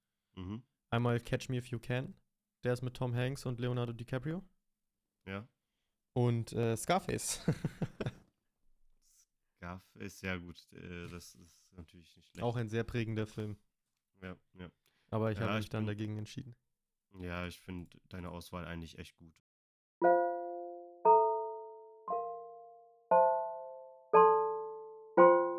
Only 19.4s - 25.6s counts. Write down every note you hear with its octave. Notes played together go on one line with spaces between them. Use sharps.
F4 C5 F5
A4 E5 A#5
A#4 F5 C6
C5 E5 A5 C6
A4 D5 A5 C6
F4 C5 G5 C6